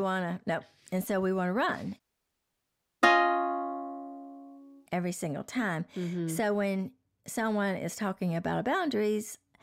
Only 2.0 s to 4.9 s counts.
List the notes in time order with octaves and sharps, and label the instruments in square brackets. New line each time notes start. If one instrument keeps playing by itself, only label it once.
[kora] C#4 F4 D#5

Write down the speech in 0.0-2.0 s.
want to, no. And so we want to run